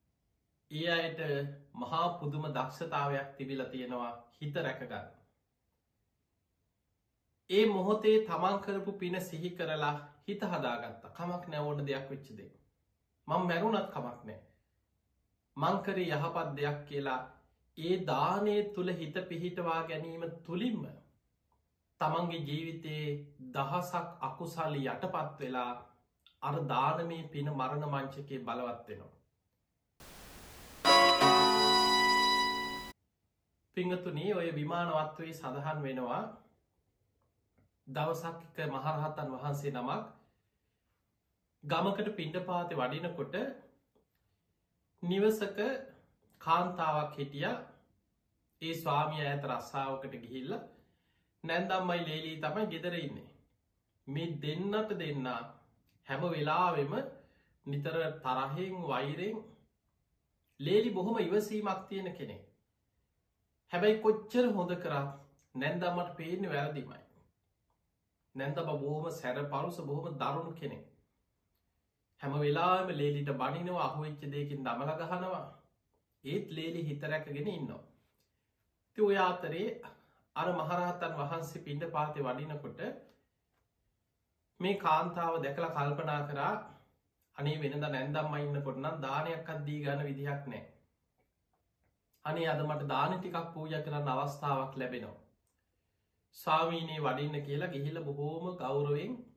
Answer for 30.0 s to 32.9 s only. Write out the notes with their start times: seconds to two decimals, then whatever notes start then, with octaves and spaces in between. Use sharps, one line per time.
30.85 G2 F4 C#5 B5
31.21 C#3 A3 F#4 B5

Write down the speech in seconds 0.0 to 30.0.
ඒ අයට මහා පුදුම දක්ෂතාවයක් තිබිල තියෙනවා හිත රැකගන්න. ඒ මොහොතේ තමන් කරපු පින සිහි කරලා හිත හදාගත්ත කමක් නෑ ඕන දෙයක් වෙච්චදේ. මං මැරුණත් කමක් නෑ. මංකරේ යහපත් දෙයක් කියලා ඒ දානය තුළ හිත පිහිටවා ගැනීම තුළින්ම තමන්ගේ ජීවිතයේ දහසක් අකුසල්ලි යටපත් වෙලා අර දානමේ පින මරණ මංචකේ බලවත් වෙනවා.